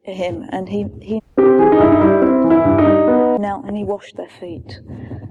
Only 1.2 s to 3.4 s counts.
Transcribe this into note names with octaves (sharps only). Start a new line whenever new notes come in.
C4 G4
E3 G#4
D#4
G2 E4
D#4
G3 E4
C4 E4
E3
E4
G2
D#4
G3
B3